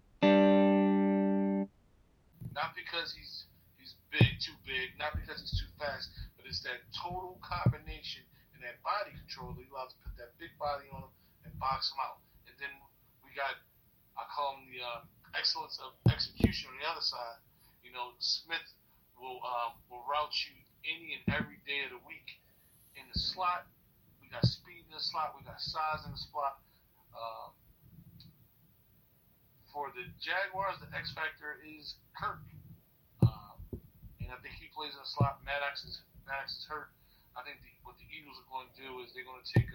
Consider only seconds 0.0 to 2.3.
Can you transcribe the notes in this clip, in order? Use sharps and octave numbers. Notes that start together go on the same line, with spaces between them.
G3 D4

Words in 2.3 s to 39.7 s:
Not because he's he's big, too big, not because he's too fast, but it's that total combination and that body control that allows to put that big body on him and box him out. Then we got I call him the uh, excellence of execution on the other side. You know, Smith will uh, will route you any and every day of the week in the slot. We got speed in the slot. We got size in the slot. Um, for the Jaguars, the X factor is Kirk, um, and I think he plays in the slot. Maddox is Maddox is hurt. I think the, what the Eagles are going to do is they're going to take